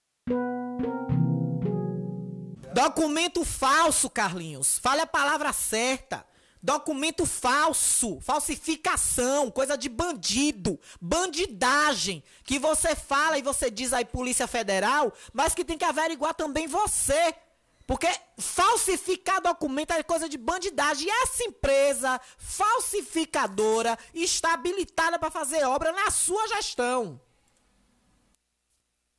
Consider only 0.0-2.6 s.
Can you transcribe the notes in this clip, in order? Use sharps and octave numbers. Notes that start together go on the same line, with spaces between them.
B3 B4
C4 A#4
C3 D#3 E3 A#3
F#3 G#4